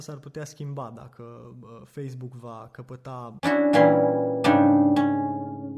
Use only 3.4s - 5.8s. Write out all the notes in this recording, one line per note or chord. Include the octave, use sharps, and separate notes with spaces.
C#4 D4 E4 F#4
A#2 E3 G3 C#4 E4 C6
G#2 C#3 G3 A3 D4
C#4